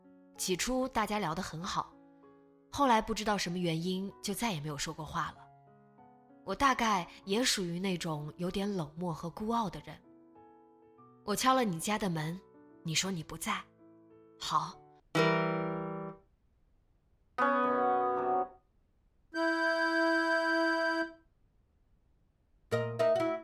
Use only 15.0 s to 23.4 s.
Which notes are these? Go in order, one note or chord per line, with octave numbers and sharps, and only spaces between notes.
E3 G3 A#4
B3 C#4 B4
F#2 B2
C3 F#3 D4
E4 G6
A#2 A#4 D#5
D#4 A#4 E5
E4 F#4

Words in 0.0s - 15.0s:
起初大家聊得很好，后来不知道什么原因就再也没有说过话了。我大概也属于那种有点冷漠和孤傲的人。我敲了你家的门，你说你不在。好，